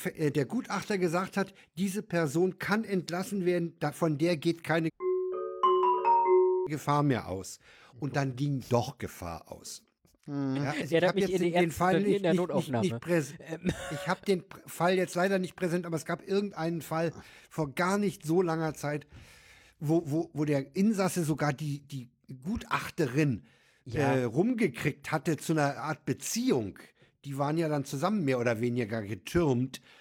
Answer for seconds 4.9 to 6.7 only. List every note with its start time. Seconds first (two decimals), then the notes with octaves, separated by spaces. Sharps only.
5.00 F#4
5.32 A4 C#5
5.63 F#4 C6
5.83 B5
5.94 A4 C#5
6.05 A#5
6.25 F#4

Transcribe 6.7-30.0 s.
Gefahr mehr aus. Und dann ging doch Gefahr aus. Ja, also Ja, ich der hat habe jetzt in den, den Fall nicht, nicht, nicht, nicht präsent. Ich habe den Fall jetzt leider nicht präsent, aber es gab irgendeinen Fall vor gar nicht so langer Zeit, wo, wo, wo der Insasse sogar die, die Gutachterin Ja. äh, rumgekriegt hatte zu einer Art Beziehung. Die waren ja dann zusammen mehr oder weniger getürmt.